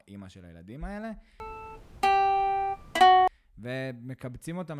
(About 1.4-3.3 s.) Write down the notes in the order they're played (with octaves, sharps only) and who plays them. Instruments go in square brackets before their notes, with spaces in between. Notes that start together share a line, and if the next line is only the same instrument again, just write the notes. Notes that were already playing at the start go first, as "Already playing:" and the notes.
Already playing: [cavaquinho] A4
G4
E4
F#4